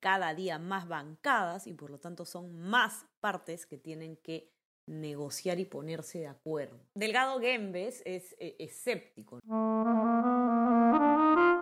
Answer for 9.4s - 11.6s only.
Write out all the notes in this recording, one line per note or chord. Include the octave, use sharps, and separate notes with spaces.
A3
A#3
A3
A#3
B3
A#3
B3
A#3
D#4
D4
D#4
F4